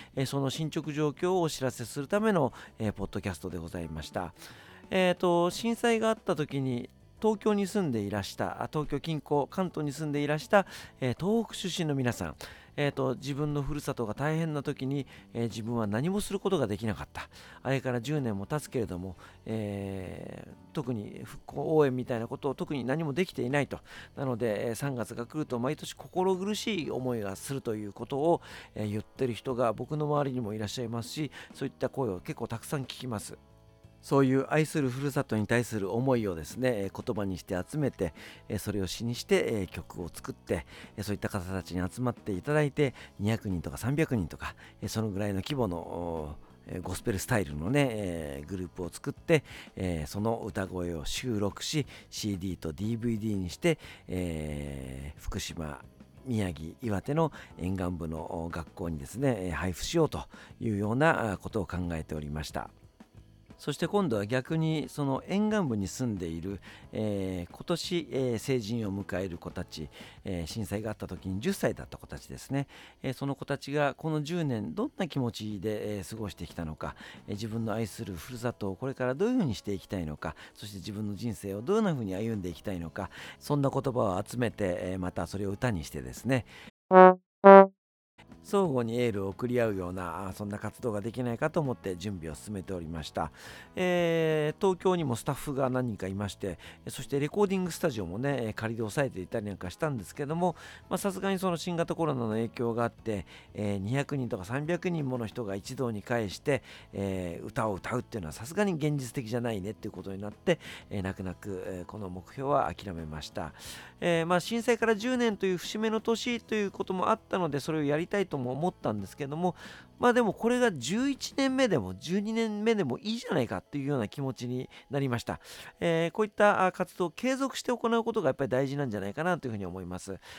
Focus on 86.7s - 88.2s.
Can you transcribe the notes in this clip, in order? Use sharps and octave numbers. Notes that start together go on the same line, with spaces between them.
F#3
G3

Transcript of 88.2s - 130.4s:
相互にエールを送り合うようなそんな活動ができないかと思って準備を進めておりました、え東京にもスタッフが何人かいましてそしてレコーディングスタジオもね仮で押さえていたりなんかしたんですけども さすがにその新型コロナの影響があって、えー、200人とか300人もの人が一堂に会して、えー、歌を歌うっていうのはさすがに現実的じゃないねっていうことになって、えー、泣く泣く、えー、この目標は諦めました、えー、まあ、震災から10年という節目の年ということもあったのでそれをやりたいとも思ったんですけども まあでもこれが11年目でも12年目でもいいじゃないかっていうような気持ちになりました。えー、こういった活動を継続して行うことがやっぱり大事なんじゃないかなというふうに思います。